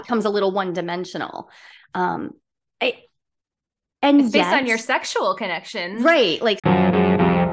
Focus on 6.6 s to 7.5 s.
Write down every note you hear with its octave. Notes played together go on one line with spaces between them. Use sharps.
F#2 F3
F#2 G#3
C2 F2